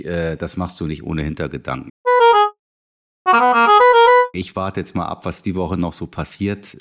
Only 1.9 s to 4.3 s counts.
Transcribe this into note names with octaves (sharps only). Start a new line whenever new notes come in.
B4
A#4
G#4
F#4
A#3
B3
A#3
G#4
B4
A#4
B4